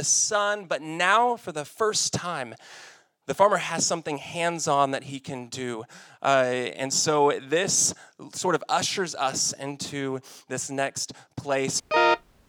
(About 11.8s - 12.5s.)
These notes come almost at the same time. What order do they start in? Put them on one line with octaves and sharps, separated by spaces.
D#5 A#4 F4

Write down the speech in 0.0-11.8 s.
sun, but now, for the first time, the farmer has something hands on that he can do. Uh, and so this sort of ushers us into this next place.